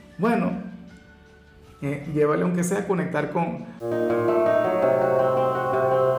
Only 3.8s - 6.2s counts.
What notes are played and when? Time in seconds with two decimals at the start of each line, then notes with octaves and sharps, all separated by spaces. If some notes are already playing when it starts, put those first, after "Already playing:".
Already playing: A#2
3.92 D#4
4.10 A#2
4.28 A3
4.46 D#4
4.64 F#3
4.82 C3
5.01 F#4
5.19 C4
5.37 C4
5.55 F#4
5.73 C3
5.91 C4